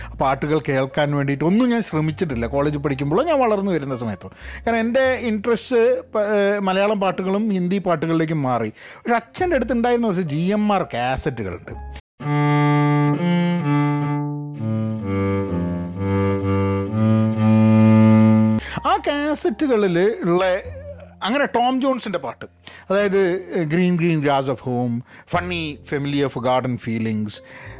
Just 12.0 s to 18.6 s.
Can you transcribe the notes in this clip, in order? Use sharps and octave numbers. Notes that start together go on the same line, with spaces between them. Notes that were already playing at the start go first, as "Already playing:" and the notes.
D3
F3
D3
A2
G2
F2
G2
G2
A2
A2